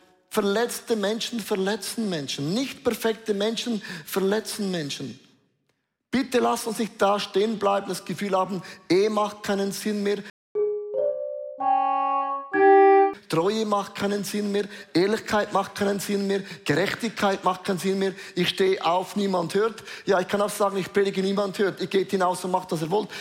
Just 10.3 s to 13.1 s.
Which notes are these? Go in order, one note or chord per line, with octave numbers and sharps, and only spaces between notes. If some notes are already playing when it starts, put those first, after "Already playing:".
G#4
C5 D5
C#4 G5
D#4 G4 G#6